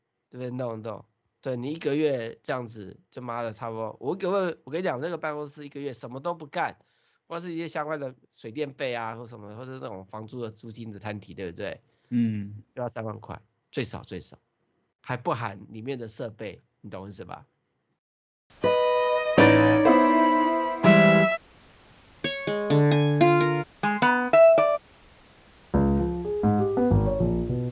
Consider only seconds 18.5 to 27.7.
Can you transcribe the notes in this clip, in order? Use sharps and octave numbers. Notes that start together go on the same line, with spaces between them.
B4 D#5
A1 D#4 B4 C#5 D5 A6
B3 E4 C5 B5
E3 G3 G#3 E5
C#5
G#3
D3
G#5
F4
A#4
G#3
B3
E5
D5
C#2
F3
G#4
G#2
G4
B3
G#1
C#5
A#1
B2